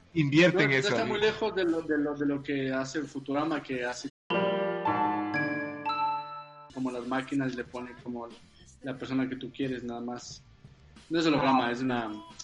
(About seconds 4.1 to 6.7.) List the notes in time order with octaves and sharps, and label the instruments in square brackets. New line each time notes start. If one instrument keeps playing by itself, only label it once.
[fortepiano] F3 G3 [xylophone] G4 A#4 B5
[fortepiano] G#2 A5
[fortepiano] D3 [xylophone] G#6 D7
[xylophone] A5 E6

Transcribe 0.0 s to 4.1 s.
invierten no eso. está muy lejos de lo, de, lo, de lo que hace el Futurama, que hace